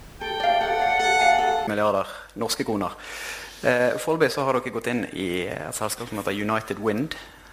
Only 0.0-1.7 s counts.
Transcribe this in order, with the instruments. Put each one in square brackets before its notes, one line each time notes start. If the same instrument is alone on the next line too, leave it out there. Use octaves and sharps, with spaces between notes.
[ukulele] A4 [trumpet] G5
[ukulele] D5 F5
[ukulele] A4 [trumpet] F#5
[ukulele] D5 F5
[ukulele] A4 [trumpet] F#5
[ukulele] D5 F5 G#5
A4